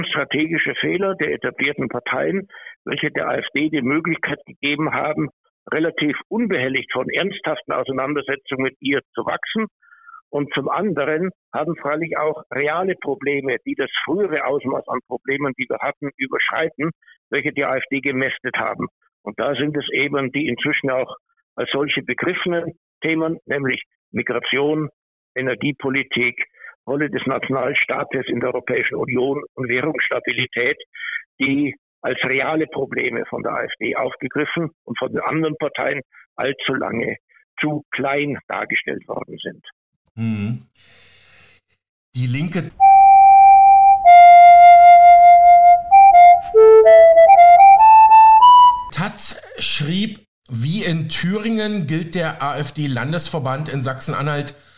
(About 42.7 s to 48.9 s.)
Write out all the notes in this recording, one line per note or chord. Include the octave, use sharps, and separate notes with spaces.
G5
F5
G5
F5
A4
E5
E5
G5
F5
G5
A5
A5
B5